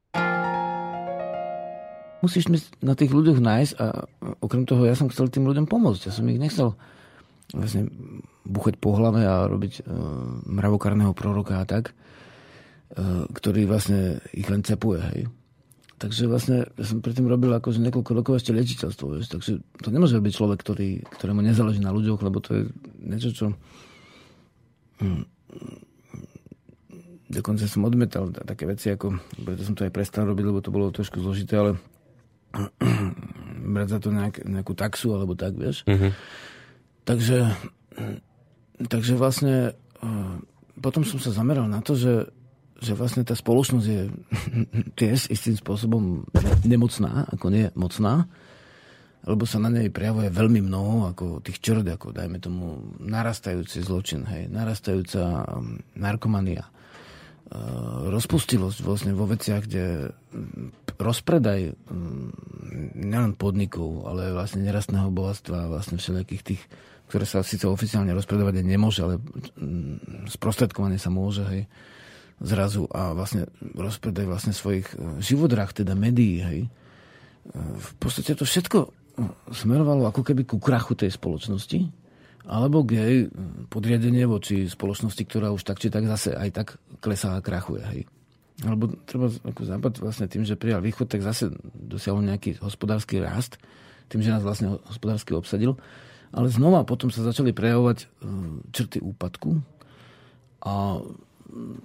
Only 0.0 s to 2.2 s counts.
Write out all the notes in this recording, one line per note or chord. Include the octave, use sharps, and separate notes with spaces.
F3 A#3 F4 G#5
G5
G#5
A#5
G#5
F5
C#5
D#5
F5